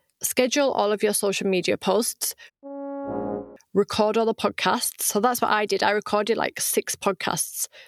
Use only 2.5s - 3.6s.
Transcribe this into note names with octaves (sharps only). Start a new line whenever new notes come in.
C#4
A#1 G#2 G#3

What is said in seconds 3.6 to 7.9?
record all the podcasts. So that's what I did. I recorded like six podcasts